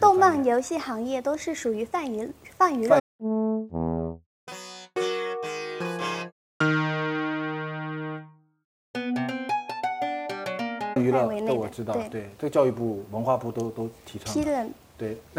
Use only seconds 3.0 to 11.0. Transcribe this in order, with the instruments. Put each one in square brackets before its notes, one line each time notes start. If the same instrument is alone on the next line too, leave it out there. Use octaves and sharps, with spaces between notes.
[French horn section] A3
E2
[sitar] F#3 B3
[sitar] F#3 C#4 [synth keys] F#4 [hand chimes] A#4 D6
[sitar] D#3 G#3
[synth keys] F3 G#5 [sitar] F#4 B4
[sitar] G#2 C#3 G3
[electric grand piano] D#3 F6
[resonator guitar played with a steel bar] B3
C3
C4
G#5
A5
F#5
D4
G3
F#3
A#3
G#3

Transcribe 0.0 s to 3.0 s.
动漫游戏行业都是属于泛娱泛娱